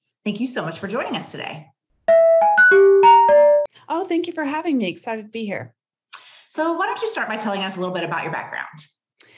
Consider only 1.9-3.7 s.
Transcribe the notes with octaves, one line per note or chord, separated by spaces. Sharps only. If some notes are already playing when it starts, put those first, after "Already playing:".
E5
G#5
F#6
G4
A#5
D5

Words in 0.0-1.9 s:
Thank you so much for joining us today.